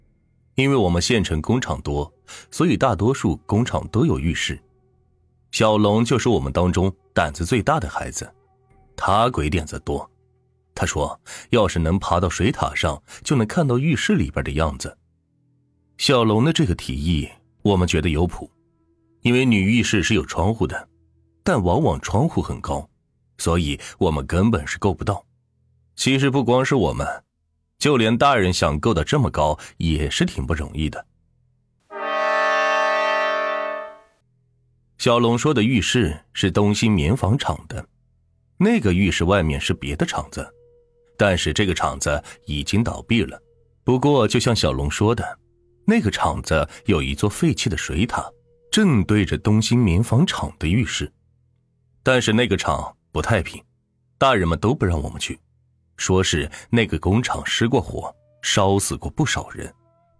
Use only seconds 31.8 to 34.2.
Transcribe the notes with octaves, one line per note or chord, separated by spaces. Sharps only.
A3 D4 G4 A4 D#5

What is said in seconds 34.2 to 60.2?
小龙说的浴室是东兴棉纺厂的，那个浴室外面是别的厂子。但是这个厂子已经倒闭了。不过，就像小龙说的，那个厂子有一座废弃的水塔，正对着东兴棉纺厂的浴室。但是那个厂不太平，大人们都不让我们去，说是那个工厂失过火，烧死过不少人。